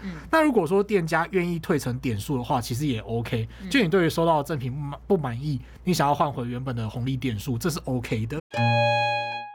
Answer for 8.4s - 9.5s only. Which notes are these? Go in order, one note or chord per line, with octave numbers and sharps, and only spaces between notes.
A#2 D5 G#5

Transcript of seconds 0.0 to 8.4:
嗯、那如果说店家愿意退成点数的话，其实也 OK。就你对于收到的赠品 不满意，你想要换回原本的红利点数，这是 OK 的。